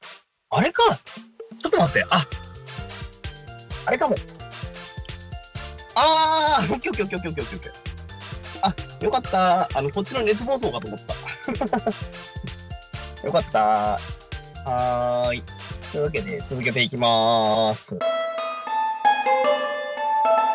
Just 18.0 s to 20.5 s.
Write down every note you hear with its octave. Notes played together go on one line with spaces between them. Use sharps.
E5
D#6
A5
G#5
C5
D5
A5
E5
A5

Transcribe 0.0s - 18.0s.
あれかちょっと待って。あ、あれかも。あー、オッケーオッケーオッケーオッケーオッケーオッケー。あ、よかった。あの、こっちの熱暴走かと思った。よかった。はーい。というわけで、続けていきまーす。